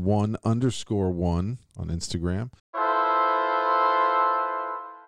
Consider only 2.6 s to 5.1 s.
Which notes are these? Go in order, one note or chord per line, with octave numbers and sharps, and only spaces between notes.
E4 F4 A4 B4 C5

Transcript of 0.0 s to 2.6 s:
one underscore one on Instagram.